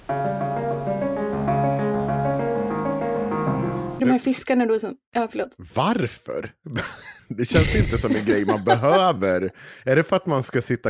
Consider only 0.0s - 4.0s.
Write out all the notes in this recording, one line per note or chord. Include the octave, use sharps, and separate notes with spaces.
C#3
G3
C#3
A#3
C#3
G3
C#4
G#3
C#2
C#3
C#4
G#3
C#2
C#3
C#4
A#3
G#2
D#3
C#4
A#3
G#2
D#3
C2
F3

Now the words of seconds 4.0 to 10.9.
de här fiskarna då som, ja förlåt. Varför? Det känns inte som en grej man behöver. Är det för att man ska sitta